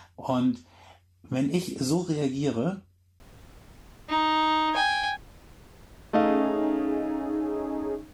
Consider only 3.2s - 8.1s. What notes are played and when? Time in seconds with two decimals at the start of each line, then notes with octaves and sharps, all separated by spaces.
4.09 D#4
4.74 G5 G#5
6.13 A3 C#4 D#4 G#4 D#5 F5